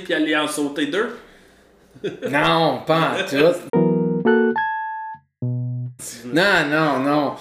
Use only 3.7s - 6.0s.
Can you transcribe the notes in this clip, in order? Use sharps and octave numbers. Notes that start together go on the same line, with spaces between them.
E3 F#3 B3 A#4
A#3 F#4 A4 F#6
A5 G#6
B2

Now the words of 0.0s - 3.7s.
puis aller en sauter deux? Non, pas en tout.